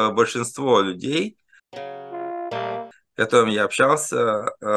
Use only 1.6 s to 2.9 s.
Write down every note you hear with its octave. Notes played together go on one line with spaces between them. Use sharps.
C#3 F#3
F4
A#2 G3 A3 A#3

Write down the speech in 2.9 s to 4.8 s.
которым я общался